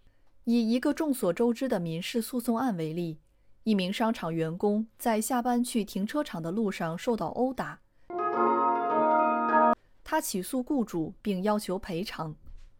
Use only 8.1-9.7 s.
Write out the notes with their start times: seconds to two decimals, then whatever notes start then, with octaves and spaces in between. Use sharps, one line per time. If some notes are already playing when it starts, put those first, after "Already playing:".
Already playing: F4
8.18 G#4
8.32 A#3 C#4 F4 G#4
8.47 A#5
8.75 F5
8.90 A#3 D#4 D#5
9.11 F5
9.19 D#5
9.48 A#3 D#4 G#5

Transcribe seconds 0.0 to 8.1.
以一个众所周知的民事诉讼案为例，一名商场员工在下班去停车场的路上受到殴打，